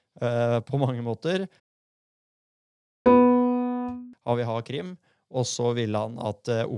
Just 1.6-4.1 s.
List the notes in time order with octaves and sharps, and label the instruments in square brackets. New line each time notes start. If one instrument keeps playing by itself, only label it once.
[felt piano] B3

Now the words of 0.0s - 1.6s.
uh, på mange måter.